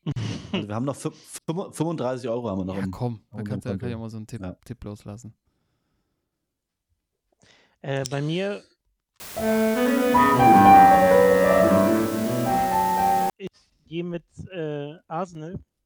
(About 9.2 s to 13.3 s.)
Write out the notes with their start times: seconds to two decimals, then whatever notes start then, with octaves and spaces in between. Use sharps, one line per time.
9.37 A3 E5
9.75 B3
9.86 C#4
9.97 B3
10.14 C#3 B5
10.33 B2
10.39 G5
10.46 A2
10.53 G2
10.66 G5
10.72 F#2
10.91 C#5
11.11 B4
11.30 C#5
11.44 D5
11.49 E5
11.62 A2
11.68 G2
11.88 A2
12.07 A2
12.26 B2
12.46 F#3 G5
12.72 A5
12.97 G5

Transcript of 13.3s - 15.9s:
gehe mit äh, Arsenal,